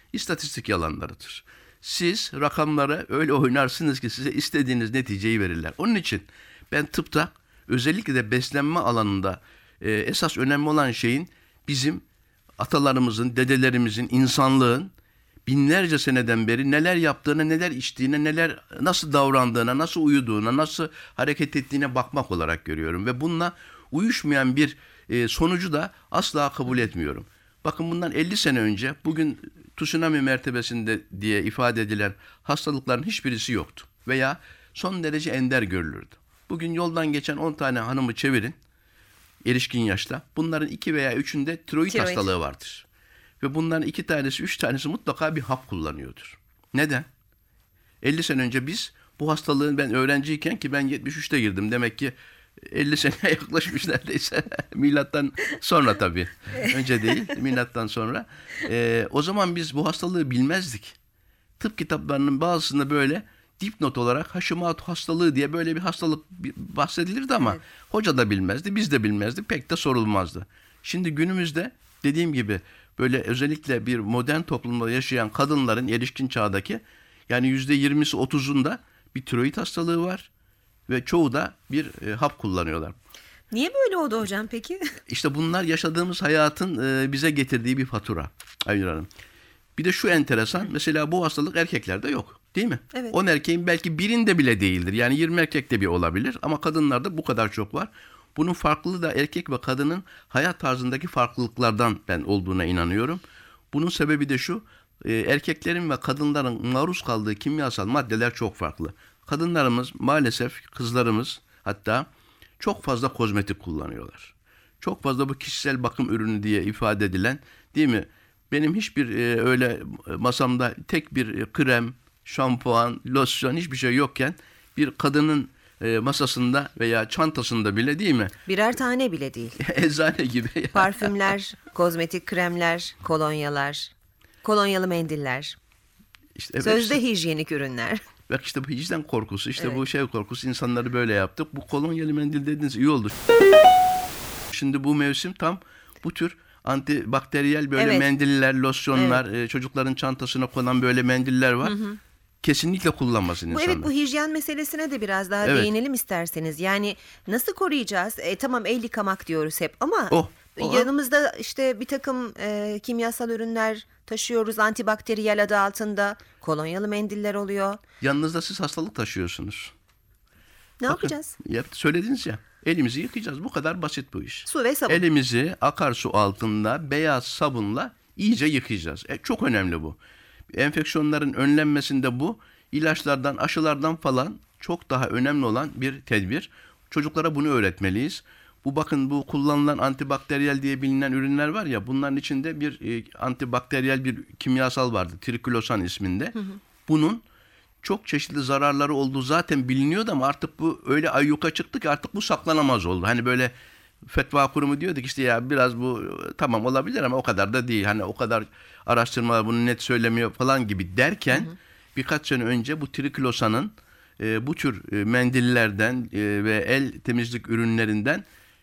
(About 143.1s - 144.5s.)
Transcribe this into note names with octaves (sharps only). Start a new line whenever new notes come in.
A#4
G4
D#5
F#5